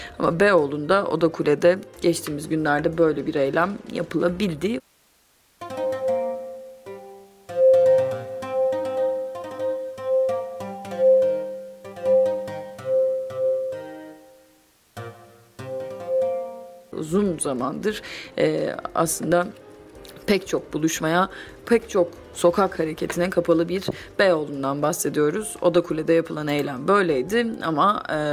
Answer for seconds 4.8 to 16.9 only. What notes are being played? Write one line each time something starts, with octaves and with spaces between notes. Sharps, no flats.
F4
C4
D#4
C4
A#3
G3
F3
F3
D#3
C3
A#2
C4
D#4
C4
D#4
F4
D#4
C4
D#4
C4
A#3
G3
G3
F3
D#3
G3
F3
G3
D#4
D#3
C3
C3
D#3
A#2
C3
D#3
G3
F3
A#3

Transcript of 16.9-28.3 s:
Uzun zamandır e, aslında pek çok buluşmaya, pek çok sokak hareketine kapalı bir Beyoğlu'ndan bahsediyoruz. Oda Kule'de yapılan eylem böyleydi ama e,